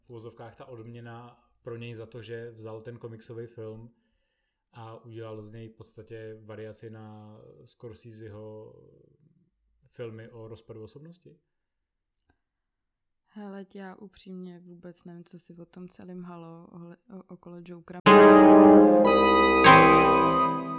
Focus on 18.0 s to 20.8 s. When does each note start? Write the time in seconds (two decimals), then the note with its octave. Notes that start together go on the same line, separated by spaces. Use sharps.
18.06 A2 G3 G#3 D#4 G#4
18.76 F3
19.04 C2 B5 D#6
19.64 E3 C4 C#5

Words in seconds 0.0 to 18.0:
v úvozovkách ta odměna pro něj za to, že vzal ten komiksový film a udělal z něj v podstatě variaci na Scorseseho filmy o rozpadu osobnosti. Hele, já upřímně vůbec nevím, co si o tom celém halo ohle, o, okolo Jokera